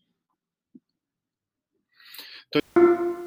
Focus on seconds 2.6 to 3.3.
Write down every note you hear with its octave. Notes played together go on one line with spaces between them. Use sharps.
F4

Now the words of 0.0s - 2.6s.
To